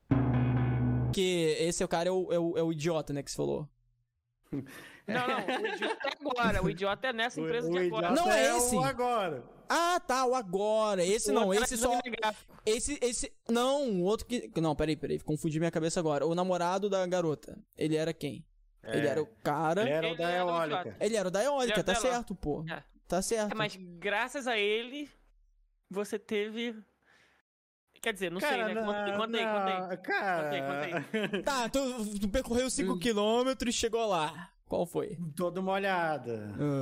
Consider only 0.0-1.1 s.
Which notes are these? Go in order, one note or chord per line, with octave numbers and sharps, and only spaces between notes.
C#2 B2 C#4
B3
B3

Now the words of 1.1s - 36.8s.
que esse é o cara, é o, é o, é o idiota, né, que você falou. Não, não, o idiota é agora. O idiota é nessa empresa de agora. Não idiota é esse. o agora. Ah, tá, o agora. Esse O não, outro esse é só. Esse, esse. Não, o outro que. Não, peraí, peraí, confundi minha cabeça agora. O namorado da garota. Ele era quem? Ele era o cara. Ele era o Ele da era o eólica. Ele era o da eólica, tá certo, pô. É. Tá certo. É, mas graças a ele, você teve. Quer dizer, não sei, Cara, né? Conta aí, conta aí, conta aí. não, Cara, Tá, tu, tu percorreu 5km e chegou lá. Qual foi? todo molhada.